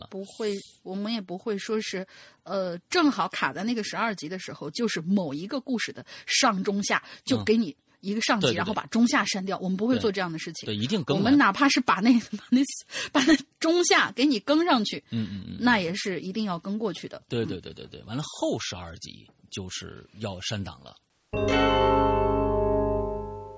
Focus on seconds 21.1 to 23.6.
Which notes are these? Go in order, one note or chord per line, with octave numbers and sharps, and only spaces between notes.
G1 G#3 C#4 G4
F#4 A4 C5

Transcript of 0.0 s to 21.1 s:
不会，我们也不会说是，呃，正好卡在那个十二集的时候，就是某一个故事的上中下，就给你一个上集，对对对然后把中下删掉。我们不会做这样的事情。对，一定更我们哪怕是把那把那把那中下给你更上去，嗯嗯嗯，那也是一定要更过去的。对对对对对，完了后十二集就是要删档了。